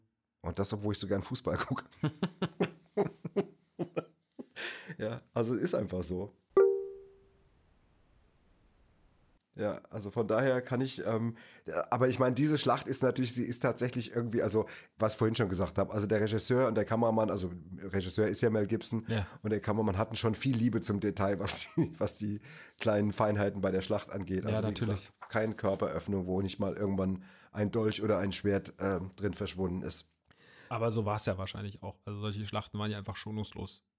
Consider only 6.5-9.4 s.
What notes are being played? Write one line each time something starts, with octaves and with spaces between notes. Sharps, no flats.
G4 A#4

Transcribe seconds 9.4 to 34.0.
Ja, also von daher kann ich, ähm, aber ich meine, diese Schlacht ist natürlich, sie ist tatsächlich irgendwie, also was ich vorhin schon gesagt habe, also der Regisseur und der Kameramann, also Regisseur ist ja Mel Gibson Ja. und der Kameramann hatten schon viel Liebe zum Detail, was die, was die kleinen Feinheiten bei der Schlacht angeht. Also Ja, natürlich. Gesagt, keine Körperöffnung, wo nicht mal irgendwann ein Dolch oder ein Schwert ähm, drin verschwunden ist. Aber so war es ja wahrscheinlich auch. Also solche Schlachten waren ja einfach schonungslos.